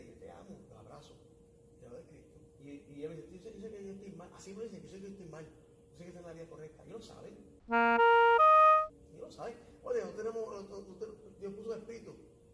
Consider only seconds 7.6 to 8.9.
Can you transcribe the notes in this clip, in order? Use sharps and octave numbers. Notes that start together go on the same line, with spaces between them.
A#3
A#4
D#5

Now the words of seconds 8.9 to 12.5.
Ellos lo saben. Oye, nosotros tenemos, Dios puso un espíritu